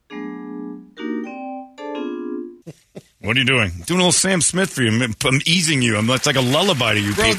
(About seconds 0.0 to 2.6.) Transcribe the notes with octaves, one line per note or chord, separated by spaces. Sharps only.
F#3 G#3 A3 B3 D4 G#4
A#3 D4 D#4 F#4 G4 A#4
C4 D5 G5
D4 G#4 A4 C5 D5 A5
B3 C4 D4 F4 G#4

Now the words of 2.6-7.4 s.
What are you doing? Doing a little Sam Smith for you. I'm, I'm easing you. I'm, it's like a lullaby to you Bro, people.